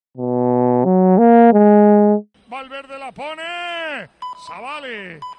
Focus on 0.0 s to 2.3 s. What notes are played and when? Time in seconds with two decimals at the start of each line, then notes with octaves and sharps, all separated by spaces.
0.17 B2
0.85 F#3
1.18 A#3
1.52 G#3